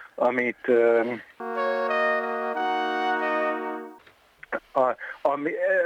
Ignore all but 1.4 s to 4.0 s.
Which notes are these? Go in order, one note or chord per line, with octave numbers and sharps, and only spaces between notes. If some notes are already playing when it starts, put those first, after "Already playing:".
Already playing: A#3 F#4
C#5
D#5
D#5
A#3 D#4 F#4 F#5
D#5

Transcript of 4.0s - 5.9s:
a, ami,